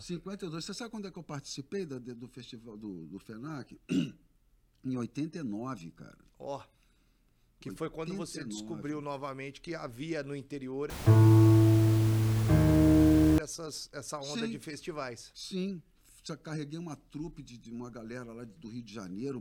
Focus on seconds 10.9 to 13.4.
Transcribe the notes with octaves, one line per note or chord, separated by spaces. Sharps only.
A2
D#2